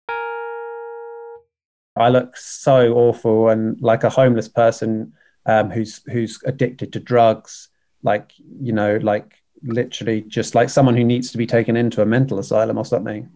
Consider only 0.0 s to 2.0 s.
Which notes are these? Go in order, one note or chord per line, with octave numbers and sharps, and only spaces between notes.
A#4 G#5